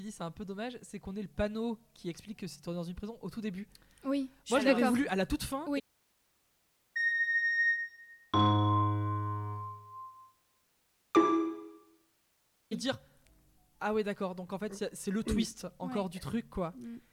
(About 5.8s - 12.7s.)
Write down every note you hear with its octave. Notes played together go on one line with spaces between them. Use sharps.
A#6
G#2 C6
E4 G#4 D6